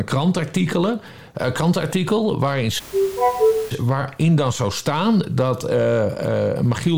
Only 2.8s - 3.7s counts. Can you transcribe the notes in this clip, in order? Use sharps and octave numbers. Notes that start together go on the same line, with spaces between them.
G4
B4 F#5 B5
A4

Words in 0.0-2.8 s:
krantartikelen, eh, krantartikel... Waarin,